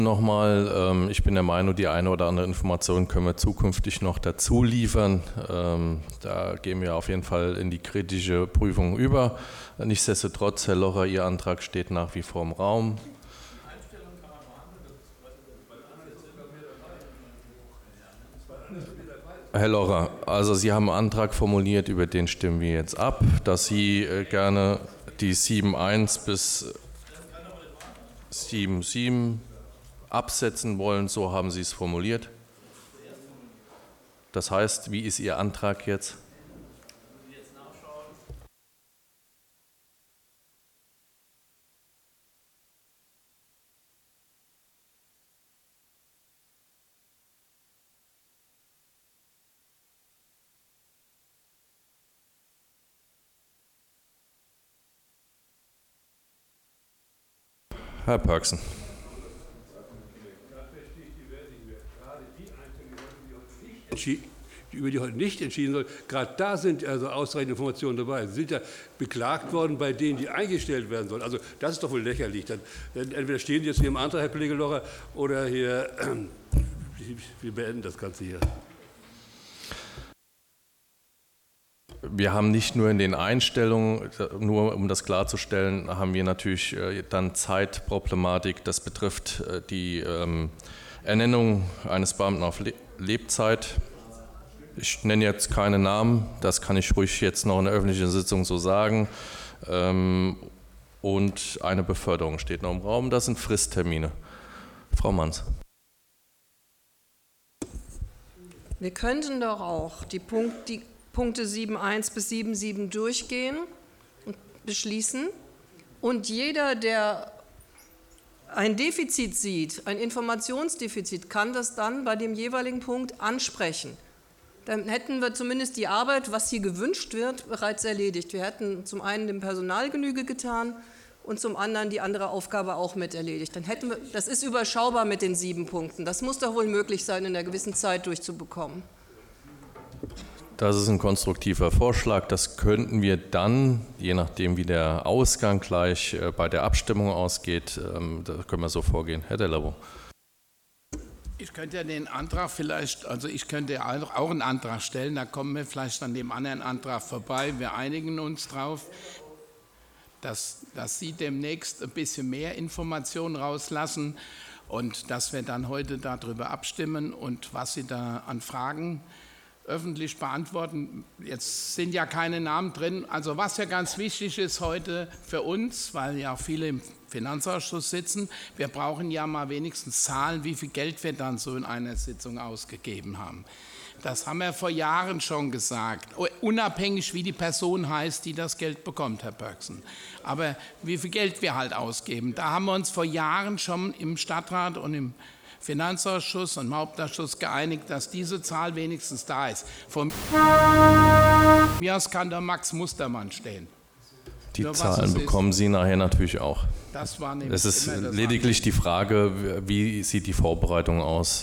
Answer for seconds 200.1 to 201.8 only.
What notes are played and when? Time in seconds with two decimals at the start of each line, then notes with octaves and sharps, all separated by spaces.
200.33 G#1 D2 D#4